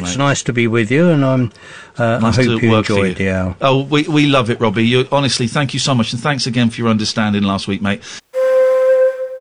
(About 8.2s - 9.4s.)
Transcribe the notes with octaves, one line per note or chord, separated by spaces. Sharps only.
C5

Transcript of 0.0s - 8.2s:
It's mate. nice to be with you, and I'm. Uh, Nice I to hope you enjoyed the hour. Oh, we, we love it, Robbie. You, honestly, thank you so much, and thanks again for your understanding last week, mate.